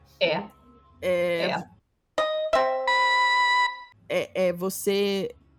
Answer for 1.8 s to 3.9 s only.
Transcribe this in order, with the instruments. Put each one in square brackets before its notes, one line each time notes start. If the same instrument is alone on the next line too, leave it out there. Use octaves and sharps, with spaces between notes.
[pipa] D#5
C4 E5
[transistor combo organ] B5